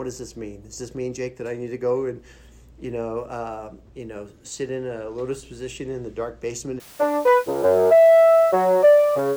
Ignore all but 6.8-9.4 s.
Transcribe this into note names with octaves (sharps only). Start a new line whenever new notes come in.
D4
B4
C#2
F#2
E5
F#3
D5
C#3